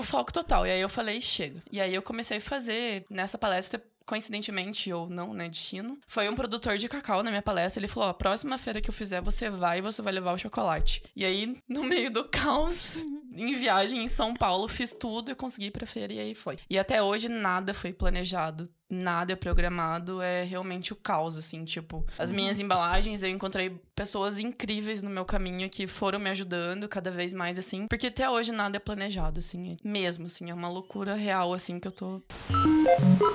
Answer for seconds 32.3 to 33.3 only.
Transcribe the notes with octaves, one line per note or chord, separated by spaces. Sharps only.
F#2 E6
D#4
C5 F5
C#3 F#3
G#4 B5 E6